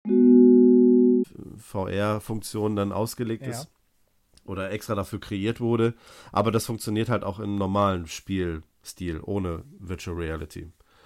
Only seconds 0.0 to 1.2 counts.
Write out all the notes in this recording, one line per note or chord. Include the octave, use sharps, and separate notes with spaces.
G#3 B3 F#4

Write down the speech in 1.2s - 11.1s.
VR-Funktion dann ausgelegt ja. ist oder extra dafür kreiert wurde. Aber das funktioniert halt auch im normalen Spielstil ohne Virtual Reality.